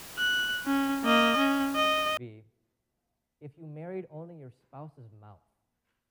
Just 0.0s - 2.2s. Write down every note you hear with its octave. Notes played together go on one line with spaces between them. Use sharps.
F#6
C#4
A#3 D#5
C#4
D#5